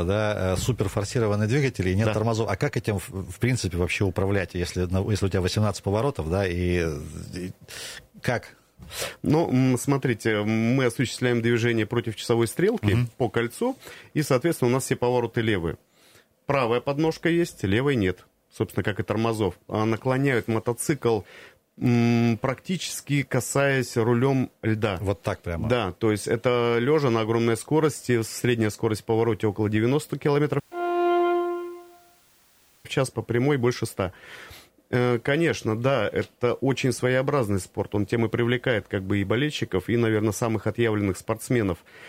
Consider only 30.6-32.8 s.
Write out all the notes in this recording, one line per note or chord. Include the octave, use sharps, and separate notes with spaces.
F4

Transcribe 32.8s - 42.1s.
в час, по прямой больше 100. Э, конечно, да, это очень своеобразный спорт. Он тем и привлекает как бы и болельщиков, и, наверное, самых отъявленных спортсменов.